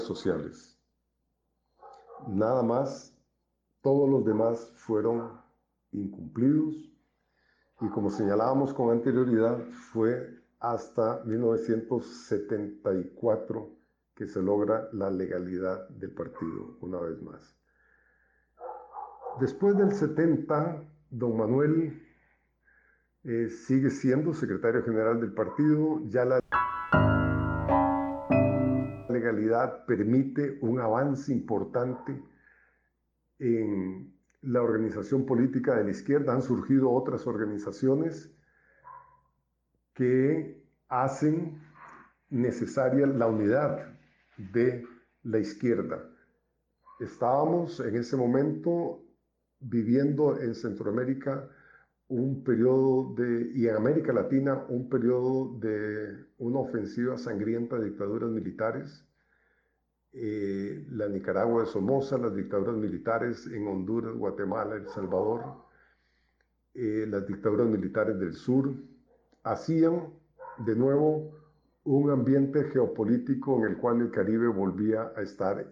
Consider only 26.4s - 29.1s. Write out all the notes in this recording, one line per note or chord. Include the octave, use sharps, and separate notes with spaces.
B5 C#6 E6 F#6 G#6
G#1 D#2 D#5 B5 E6 F6
C#4 D#5 G5 A5 B5
G#1 C3 D4 E5 D#7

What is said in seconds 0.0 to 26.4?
sociales. Nada más, todos los demás fueron incumplidos y como señalábamos con anterioridad, fue hasta 1974 que se logra la legalidad del partido, una vez más. Después del 70, don Manuel eh, sigue siendo secretario general del partido, ya la